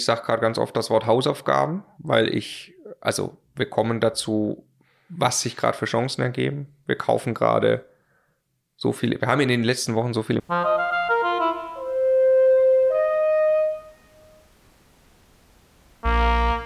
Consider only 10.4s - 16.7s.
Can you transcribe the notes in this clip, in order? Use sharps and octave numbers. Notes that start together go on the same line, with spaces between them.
F3
D#5
F5
F5
A#4
F4
E4
C5
D#5
A#1 A#3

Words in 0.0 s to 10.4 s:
sage gerade ganz oft das Wort Hausaufgaben, weil ich, also wir kommen dazu, was sich gerade für Chancen ergeben. Wir kaufen gerade so viele, wir haben in den letzten Wochen so viele